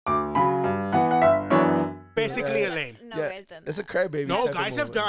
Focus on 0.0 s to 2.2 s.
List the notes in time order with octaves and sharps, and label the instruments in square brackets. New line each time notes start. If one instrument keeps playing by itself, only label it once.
[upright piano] D2 D6
C#3 F#3 B5
G2
E3 B3 F#5
F#5
G1 E5
F#2 E3 B3 D4 C#5